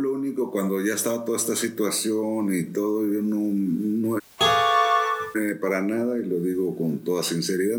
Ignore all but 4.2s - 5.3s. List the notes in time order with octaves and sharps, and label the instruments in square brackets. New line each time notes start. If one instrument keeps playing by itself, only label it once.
[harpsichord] G#4 [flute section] A4 B4 D6 [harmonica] F5 [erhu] C#6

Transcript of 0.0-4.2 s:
lo único, cuando ya estaba toda esta situación y todo, yo no, no